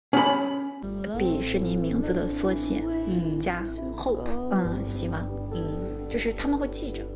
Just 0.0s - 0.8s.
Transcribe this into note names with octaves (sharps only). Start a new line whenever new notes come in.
C#4 B5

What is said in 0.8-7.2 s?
笔是你名字的缩写，嗯加 hope，嗯希望，嗯 就是他们会记着。